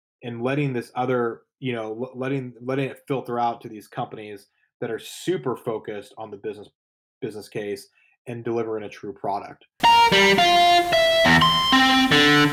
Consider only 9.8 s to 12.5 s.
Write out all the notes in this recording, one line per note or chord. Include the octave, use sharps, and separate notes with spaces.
A#4
G3
F4
E5
E2
C6
C4
D3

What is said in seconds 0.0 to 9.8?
and letting this other you know letting letting it filter out to these companies that are super focused on the business business case and delivering a true product